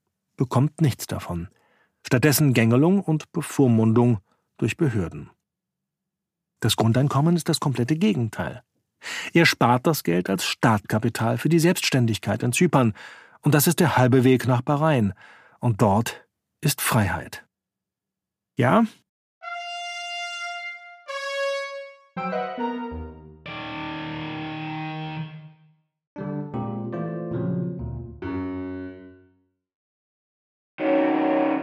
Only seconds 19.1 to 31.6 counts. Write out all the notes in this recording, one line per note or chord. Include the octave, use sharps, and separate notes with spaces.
F5
C#5
F#3 C5 G5 E6 D7
B4 D#5 E5 F#5 F#6
B3 A#4 A#5
D#2
D#3 D5
D3 G3 D4
A#2 G#3 C4 G4
E3 A3 F4 C5 D5
A#2 C#3 F3 F#3 C4
D2 A#2
F#2
D#3 F#3 C#4